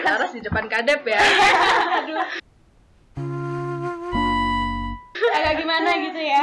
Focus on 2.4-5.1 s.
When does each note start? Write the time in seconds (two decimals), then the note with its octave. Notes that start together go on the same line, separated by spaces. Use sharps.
3.17 C#3 F4
4.13 F#1 A#3 D4 B5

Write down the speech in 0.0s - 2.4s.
Laras di depan kadep ya Aduh,